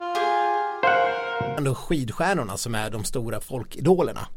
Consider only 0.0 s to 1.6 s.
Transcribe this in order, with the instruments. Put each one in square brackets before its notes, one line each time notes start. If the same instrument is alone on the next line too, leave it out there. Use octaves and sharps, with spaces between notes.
[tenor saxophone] F4
[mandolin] G4 G#4
[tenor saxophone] A#4 [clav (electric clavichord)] C5 F#5 [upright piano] F5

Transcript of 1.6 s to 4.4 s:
ändå skidstjärnorna som är de stora folkidolerna.